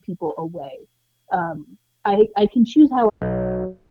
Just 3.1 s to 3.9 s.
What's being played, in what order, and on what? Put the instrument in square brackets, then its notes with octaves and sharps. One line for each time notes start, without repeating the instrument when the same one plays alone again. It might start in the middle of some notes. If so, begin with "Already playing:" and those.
[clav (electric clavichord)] B1 [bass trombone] F#3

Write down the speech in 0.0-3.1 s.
people away. Um, I, I can choose how